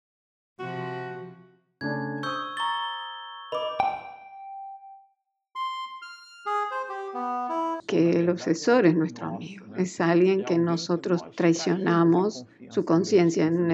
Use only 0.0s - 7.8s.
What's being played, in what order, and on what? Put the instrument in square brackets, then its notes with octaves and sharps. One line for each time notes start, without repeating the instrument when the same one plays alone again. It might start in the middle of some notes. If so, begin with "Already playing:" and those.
[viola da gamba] C3 F3 [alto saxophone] F#4
[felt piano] C#3 A3 D4 [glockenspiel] G#6
[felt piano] C5 D#6 [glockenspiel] C#6 E6 G6
[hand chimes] A#5 C#6 A6 [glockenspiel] G7
[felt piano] B4 [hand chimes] D#5 D6 [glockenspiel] B5
[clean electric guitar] G5
[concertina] C6
F6
G#4
C5
G4
B3
E4